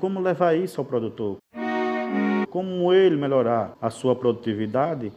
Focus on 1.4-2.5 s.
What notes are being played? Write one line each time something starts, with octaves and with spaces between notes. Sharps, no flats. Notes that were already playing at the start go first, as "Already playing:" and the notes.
A#3 D#4 F#4
G#3 C#4 F#4 A#4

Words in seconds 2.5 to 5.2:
Como ele melhorar a sua produtividade?